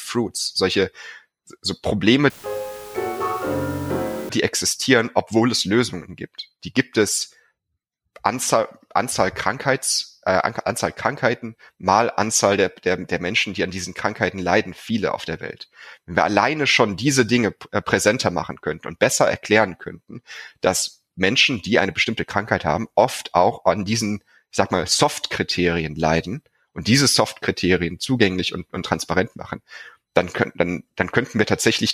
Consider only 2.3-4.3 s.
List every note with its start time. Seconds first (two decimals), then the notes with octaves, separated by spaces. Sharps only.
2.44 G#4 C5
2.95 A#2 F#4 A4 C#7
3.19 F#4 A4 C#6 D#6
3.41 F#1 D4 C5 F6
3.90 E3 F#3 A3 C4 D#4 E4